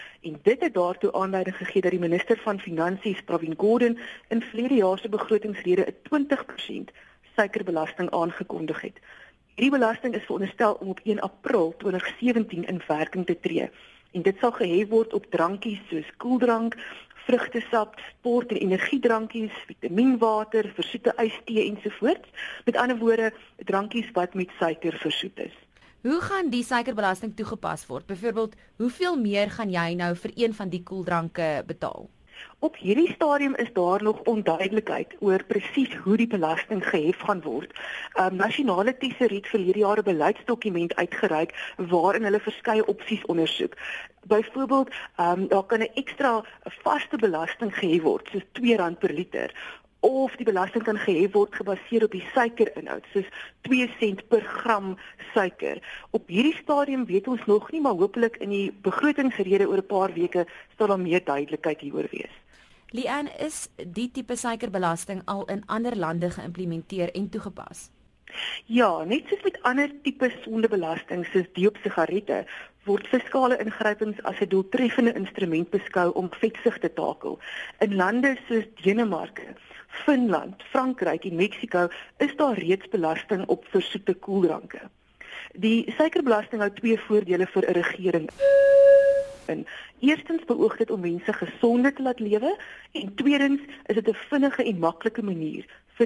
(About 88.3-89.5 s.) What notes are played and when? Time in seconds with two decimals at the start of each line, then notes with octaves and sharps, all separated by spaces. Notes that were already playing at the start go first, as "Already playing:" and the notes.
88.39 C#5